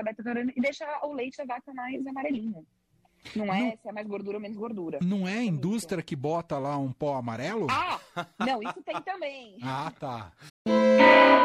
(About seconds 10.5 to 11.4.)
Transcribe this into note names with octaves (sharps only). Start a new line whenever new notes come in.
A3 E4 C5
C#4 D#4 A#5 B5 B6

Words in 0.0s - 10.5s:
beta-caroteno, e deixa o leite da vaca mais amarelinho. Não é não, se é mais gordura ou menos gordura. Não é a indústria que bota lá um pó amarelo? Ah, não, isso tem também. ah, tá.